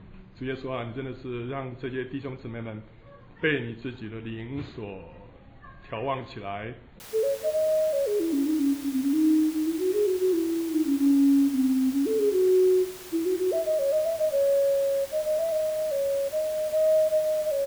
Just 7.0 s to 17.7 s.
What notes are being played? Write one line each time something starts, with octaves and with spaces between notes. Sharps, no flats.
A4
C#5
D#5
D#5
C#5
G#4
E4
C#4
D#4
C#4
C#4
C4
C#4
D#4
D#4
E4
F#4
G#4
F#4
F#4
E4
D#4
C#4
C#4
C4
C#4
A4
G#4
F#4
E4
F#4
F#4
E5
D#5
C#5
D#5
E5
D#5
C#5
D#5
D#5
E5
D#5
C#5
D#5
D#5
D#5
D#5
C#5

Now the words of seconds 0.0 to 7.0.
主耶稣啊，你真的是让这些弟兄姊妹们被你自己的灵所调望起来，